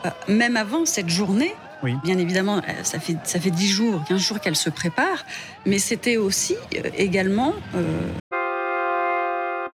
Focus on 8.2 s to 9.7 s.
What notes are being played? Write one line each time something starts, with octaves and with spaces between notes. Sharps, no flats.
F4 G4 C5 F5 D#6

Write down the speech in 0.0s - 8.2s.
même avant cette journée, oui. Bien évidemment, euh, ça fait ça fait 10 jours, 15 jours qu'elle se prépare, mais c'était aussi euh, également euh,